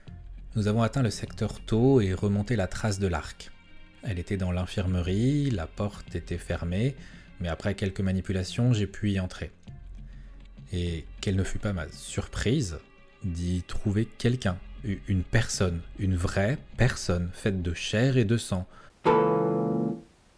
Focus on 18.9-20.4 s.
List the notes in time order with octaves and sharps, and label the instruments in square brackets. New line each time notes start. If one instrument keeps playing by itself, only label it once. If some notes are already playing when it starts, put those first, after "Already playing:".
[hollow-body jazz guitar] C#2 A#2 E3 A#3 A4 B4